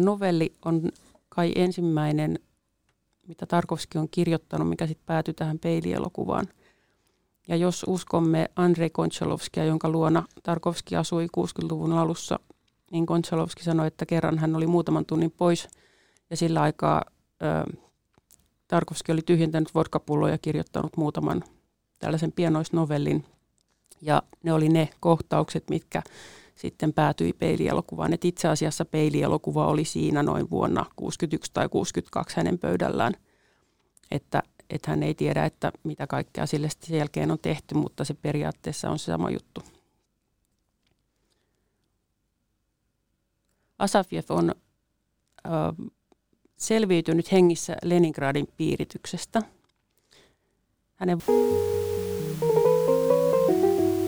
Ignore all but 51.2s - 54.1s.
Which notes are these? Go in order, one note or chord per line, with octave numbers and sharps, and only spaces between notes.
B3 G#4 A#4
F#2
F#2
F#3
D#3
E3 A#4
A4
G#4 A#4
E3 A4 B4
C4 A#4 C5
E3 B4 C#5
F#3 A#4 C5
E4 F#4
G2
F4 G4
G2 E4 F#4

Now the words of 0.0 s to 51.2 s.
novelli on kai ensimmäinen, mitä Tarkovski on kirjoittanut, mikä sitten päätyi tähän peilielokuvaan. Ja jos uskomme Andrei Konchalovskia, jonka luona Tarkovski asui 60-luvun alussa, niin Konchalovski sanoi, että kerran hän oli muutaman tunnin pois ja sillä aikaa ö, Tarkovski oli tyhjentänyt vodkapulloja ja kirjoittanut muutaman tällaisen pienoisnovellin. Ja ne oli ne kohtaukset, mitkä sitten päätyi peilielokuvaan. Et itse asiassa peilielokuva oli siinä noin vuonna 61 tai 62 hänen pöydällään, että, että hän ei tiedä, että mitä kaikkea sille sen jälkeen on tehty, mutta se periaatteessa on se sama juttu. Asafjev on ö, selviytynyt hengissä Leningradin piirityksestä– hänen